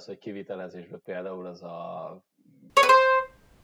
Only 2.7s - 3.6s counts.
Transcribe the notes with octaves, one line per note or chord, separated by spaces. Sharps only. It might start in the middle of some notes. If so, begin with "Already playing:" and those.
C#5
B4
C5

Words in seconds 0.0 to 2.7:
hogy kivitelezésben például az a